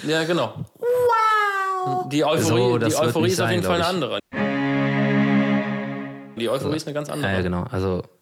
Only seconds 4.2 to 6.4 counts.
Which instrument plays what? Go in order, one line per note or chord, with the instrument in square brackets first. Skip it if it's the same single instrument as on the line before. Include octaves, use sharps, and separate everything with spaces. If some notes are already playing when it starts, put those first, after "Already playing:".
[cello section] C#3 G#3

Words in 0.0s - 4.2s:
Ja, genau. Wow! Die Euphorie, so, die Euphorie ist sein, auf jeden Fall eine andere.